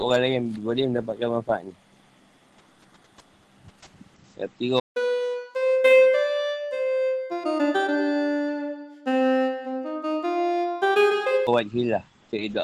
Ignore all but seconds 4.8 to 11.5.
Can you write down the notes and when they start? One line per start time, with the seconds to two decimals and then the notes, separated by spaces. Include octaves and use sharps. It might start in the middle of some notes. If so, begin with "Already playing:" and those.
4.97 B4
5.56 C5
5.84 C5
6.14 D5
6.72 C5
7.31 F4
7.45 D#4
7.60 D4
7.75 G4
7.89 D4
9.07 C4
9.66 C4
9.84 D#4
10.04 D#4
10.24 F4
10.82 G4
10.96 G#4
11.11 G#4
11.26 C5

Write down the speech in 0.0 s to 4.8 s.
orang lain yang boleh mendapatkan manfaat ni. Ya, tiga